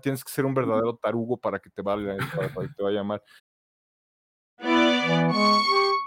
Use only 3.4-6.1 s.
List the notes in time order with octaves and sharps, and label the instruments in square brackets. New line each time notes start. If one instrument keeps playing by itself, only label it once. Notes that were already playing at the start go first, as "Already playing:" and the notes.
[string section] B3 D5 [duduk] E4
[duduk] E3
[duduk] G#3 [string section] C#6
[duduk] G4